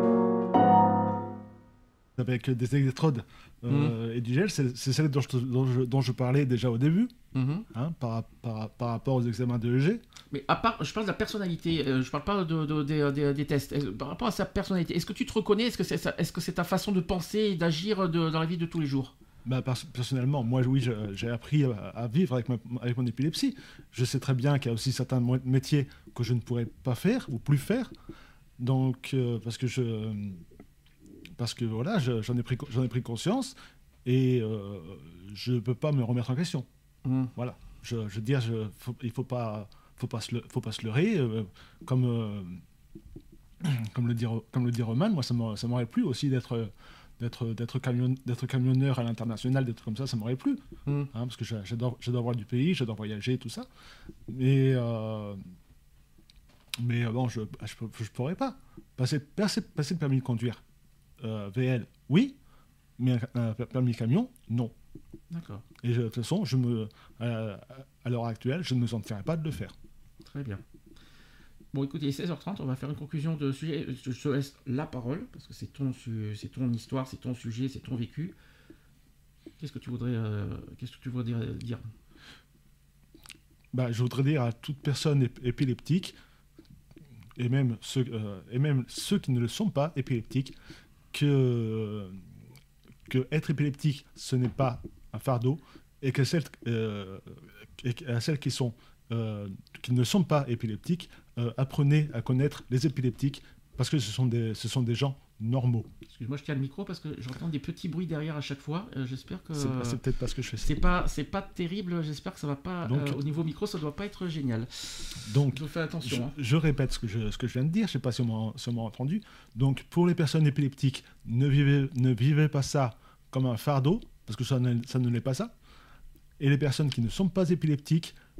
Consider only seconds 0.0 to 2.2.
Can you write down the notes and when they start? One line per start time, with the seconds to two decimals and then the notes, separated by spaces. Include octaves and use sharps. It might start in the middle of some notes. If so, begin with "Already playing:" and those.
Already playing: A#2 F#3 A#3
0.54 G#2 F3 B3 F#5 A#5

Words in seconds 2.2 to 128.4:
avec des électrodes euh, et du gel, c'est, celle dont je, te- dont, je, dont je parlais déjà au début, Mhm. hein, par, par, par rapport aux examens de EG. Mais à part, je parle de la personnalité, je parle pas de, de- de- de- des tests. Par rapport à sa personnalité, est-ce que tu te reconnais? Est-ce que c'est ta façon de penser et d'agir dans la vie de tous les jours? Bah, pers- personnellement, moi, oui, j'ai appris à, à vivre avec, ma- avec mon épilepsie. Je sais très bien qu'il y a aussi certains métiers que je ne pourrais pas faire ou plus faire. Donc, euh, parce que je. Parce que voilà, je- j'en ai, pris ai conscience et euh, je ne peux pas me remettre en question. Mhm. Voilà. Je, je veux dire, je, faut- il ne faut pas, faut, pas se le- faut pas se leurrer. euh, comme, euh, comme, le dit, Ro- comme le dit Roman, moi, ça m'aurait plu aussi d'être d'être d'être camion, d'être camionneur à l'international, d'être comme ça, ça m'aurait plu. Mhm. Hein, parce que j'a- j'adore j'adore voir du pays, j'adore voyager, tout ça. Mais, euh, mais euh, bon, je ne je, je pourrais pas. Passer, passer, passer le permis de conduire euh, VL, oui, mais un, un permis camion, non. D'accord, Et je- de toute façon, je me, euh, à l'heure actuelle, je ne me sentirais pas de le faire. très bien. Bon, écoutez, il est 16h30, on va faire une conclusion de sujet. Je te laisse la parole, parce que c'est ton, c'est ton histoire, c'est ton sujet, c'est ton vécu. Qu'est-ce que tu voudrais, euh, qu'est-ce que tu voudrais dire Bah, je voudrais dire à toute personne ép- épileptique, et même, ceux, euh, et même ceux qui ne le sont pas épileptiques, que, que être épileptique, ce n'est pas un fardeau, et que celles, euh, et à celles qui, sont, euh, qui ne sont pas épileptiques, euh, apprenez à connaître les épileptiques, parce que ce sont des, ce sont des gens normaux. Excuse-moi, je tiens le micro parce que j'entends des petits bruits derrière à chaque fois. Euh, J'espère que C'est peut-être parce que je fais ça. c'est pas, c'est pas terrible. J'espère que ça va pas. Donc- euh, au niveau micro, ça doit pas être génial. Donc, fais Je, attention. hein. je répète ce que je, ce que je viens de dire, je ne sais pas si on m'a si on m'a entendu. Donc, pour les personnes épileptiques, ne vivez, ne vivez pas ça comme un fardeau, parce que ça ne, ça ne l'est pas ça. Et les personnes qui ne sont pas épileptiques,